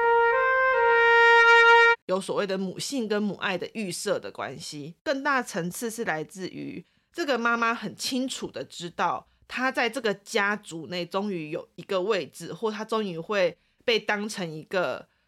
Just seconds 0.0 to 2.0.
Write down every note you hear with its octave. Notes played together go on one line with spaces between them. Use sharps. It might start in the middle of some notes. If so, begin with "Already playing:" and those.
Already playing: A#4
C5
A#4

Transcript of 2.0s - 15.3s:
有所谓的母性跟母爱的预设的关系，更大层次是来自于这个妈妈很清楚的知道，她在这个家族内终于有一个位置，或她终于会被当成一个